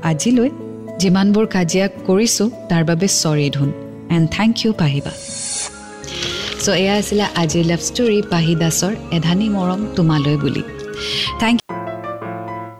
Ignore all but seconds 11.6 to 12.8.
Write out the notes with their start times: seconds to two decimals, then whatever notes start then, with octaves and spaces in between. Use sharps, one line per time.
11.69 A2 F3 B5
11.87 E5
12.04 D5
12.22 A2 F3
12.48 B5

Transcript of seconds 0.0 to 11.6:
আজিলৈ যিমানবোৰ কাজিয়া কৰিছোঁ তাৰ বাবে চৰি ধুন। এণ্ড থেংক ইউ পাহিবা। চ' এয়া আছিলে আজিৰ লাভ ষ্টৰী পাহি দাসৰ এধানি মৰম তোমালৈ বুলি। Thank